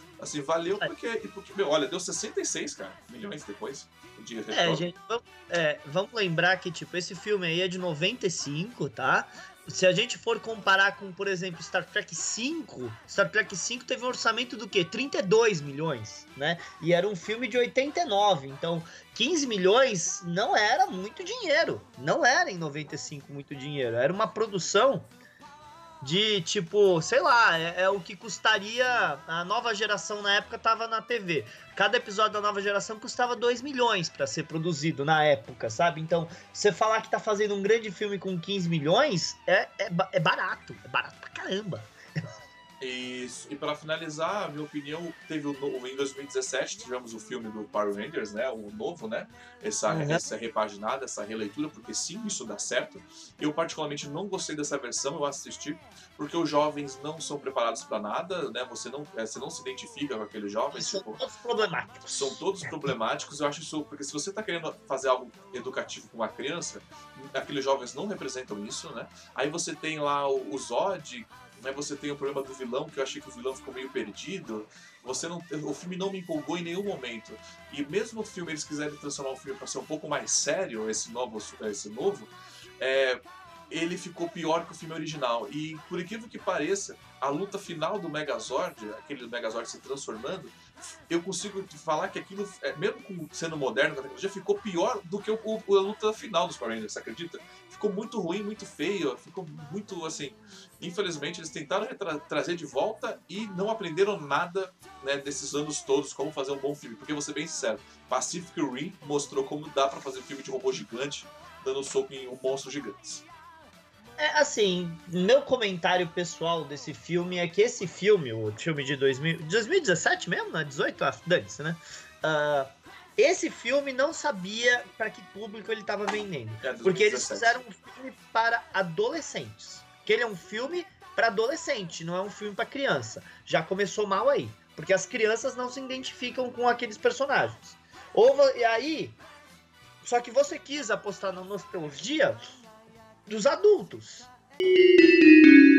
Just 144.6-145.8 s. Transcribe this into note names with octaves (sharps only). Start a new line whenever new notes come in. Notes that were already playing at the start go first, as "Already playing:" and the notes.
Already playing: F#4
F4
E4
D#4
C#4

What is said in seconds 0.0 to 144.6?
Assim, valeu porque, porque meu, olha, deu 66, cara, milhões depois, de É, gente, vamos, é, vamos lembrar que, tipo, esse filme aí é de 95, tá? Se a gente for comparar com, por exemplo, Star Trek V, Star Trek V teve um orçamento do quê? 32 milhões, né? E era um filme de 89, então 15 milhões não era muito dinheiro. Não era em 95 muito dinheiro. Era uma produção de tipo, sei lá, é, é, o que custaria a nova geração na época tava na TV. Cada episódio da nova geração custava 2 milhões para ser produzido na época, sabe? Então, você falar que tá fazendo um grande filme com 15 milhões é, é, é barato, é barato pra caramba. Isso. E para finalizar, a minha opinião, teve o novo, em 2017 tivemos o filme do Power Rangers, né? O novo, né? Essa, uhum. essa repaginada, essa releitura, porque sim, isso dá certo. Eu particularmente não gostei dessa versão, eu assisti, porque os jovens não são preparados para nada, né? Você não, é, você não se identifica com aqueles jovens. São tipo, todos problemáticos. São todos problemáticos. Eu acho isso, porque se você está querendo fazer algo educativo com uma criança, aqueles jovens não representam isso, né? Aí você tem lá o, o Zod, né, você tem o problema do vilão, que eu achei que o vilão ficou meio perdido. Você não, o filme não me empolgou em nenhum momento. E mesmo o filme eles quiserem transformar o filme para ser um pouco mais sério, esse novo, esse novo, é, ele ficou pior que o filme original. E por incrível que pareça, a luta final do Megazord, aquele Megazord se transformando, eu consigo falar que aquilo, é, mesmo sendo moderno, a tecnologia ficou pior do que o, o, a luta final dos Power Rangers, você acredita? Ficou muito ruim, muito feio, ficou muito assim. Infelizmente, eles tentaram tra trazer de volta e não aprenderam nada né, desses anos todos como fazer um bom filme. Porque, vou ser bem sincero, Pacific Rim mostrou como dá para fazer filme de robô gigante dando soco em um monstros gigantes. É, assim, meu comentário pessoal desse filme é que esse filme, o filme de 2000, 2017 mesmo, né? 18? Ah, dane-se, né? Uh, esse filme não sabia para que público ele estava vendendo. É, porque eles fizeram um filme para adolescentes. Que ele é um filme para adolescente, não é um filme para criança. Já começou mal aí. Porque as crianças não se identificam com aqueles personagens. Ou, e aí. Só que você quis apostar na nostalgia dos adultos.